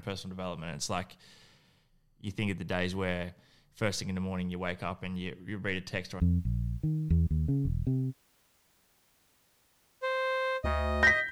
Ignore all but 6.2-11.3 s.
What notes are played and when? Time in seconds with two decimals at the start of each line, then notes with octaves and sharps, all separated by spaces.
6.22 F2
6.45 A#1
6.83 D#3
7.10 E2
7.31 D#2
7.48 C#3
7.65 E1
7.87 C3
10.02 C5
10.64 D2 D#5
11.03 G6 A#6 B6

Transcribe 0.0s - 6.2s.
personal development. It's like you think of the days where first thing in the morning you wake up and you, you read a text or